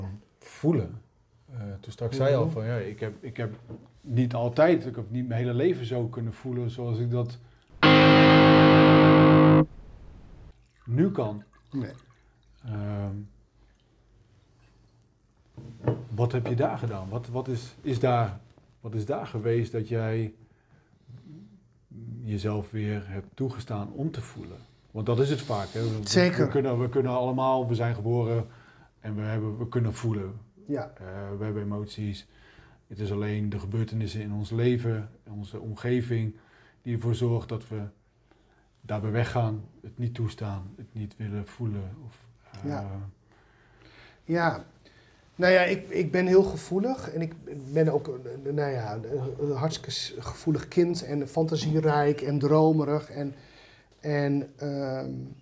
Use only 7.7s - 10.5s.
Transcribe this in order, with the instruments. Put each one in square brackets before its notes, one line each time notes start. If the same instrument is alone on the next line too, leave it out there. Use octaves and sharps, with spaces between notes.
[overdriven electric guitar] D#3 C4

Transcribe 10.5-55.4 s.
nu kan. nee. Ehm, wat heb je daar gedaan? Wat, wat, is, is daar, wat is daar geweest dat jij jezelf weer hebt toegestaan om te voelen? Want dat is het vaak. Hè? We, Zeker. We kunnen, we kunnen allemaal, we zijn geboren en we, hebben, we kunnen voelen. ja, Eh, we hebben emoties. Het is alleen de gebeurtenissen in ons leven, in onze omgeving, die ervoor zorgt dat we daarbij weggaan, het niet toestaan, het niet willen voelen. Of, eh, Ja. ja. Nou ja, ik, ik ben heel gevoelig en ik ben ook een- nou ja, een hartstikke gevoelig kind en fantasierijk en dromerig. En, en ehm,